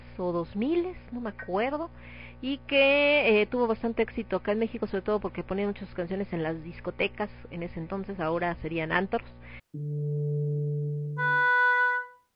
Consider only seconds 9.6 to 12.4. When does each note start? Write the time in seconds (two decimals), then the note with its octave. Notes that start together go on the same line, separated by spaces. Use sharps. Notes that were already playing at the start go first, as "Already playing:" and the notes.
9.75 D3
11.18 B4